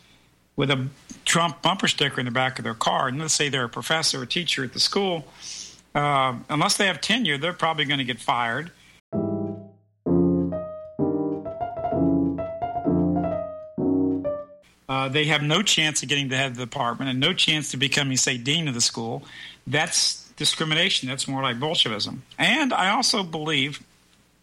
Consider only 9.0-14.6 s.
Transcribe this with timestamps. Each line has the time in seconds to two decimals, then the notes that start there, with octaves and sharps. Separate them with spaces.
9.13 G#2 E3 G3 E5
10.06 F2 C#3 F3
10.52 D#5
10.99 G2 D#3 G3
11.45 E5
11.61 F5
11.77 E5
11.84 F5
11.91 F2 C#3 E3 E5
12.38 E5
12.62 F5
12.75 F5
12.84 F2 D3 F3 E5
13.16 F5
13.24 E5
13.31 D#5
13.78 F#2 D#3 F#3
14.24 D5